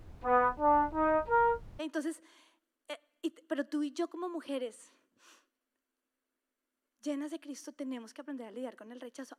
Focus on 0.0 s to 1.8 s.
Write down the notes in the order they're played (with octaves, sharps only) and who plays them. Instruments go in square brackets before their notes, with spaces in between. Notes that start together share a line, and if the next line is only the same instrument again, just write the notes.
[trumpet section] B3
D4
D#4
A#4